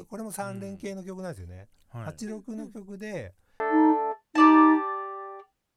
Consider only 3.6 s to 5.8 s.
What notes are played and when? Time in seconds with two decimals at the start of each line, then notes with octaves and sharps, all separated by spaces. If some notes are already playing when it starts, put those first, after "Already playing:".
Already playing: A3 D4 A4
3.71 D#4
4.35 D#4 G4 D5 A5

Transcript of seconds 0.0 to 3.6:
これも3連系の曲なんですよね、はい。86の曲で、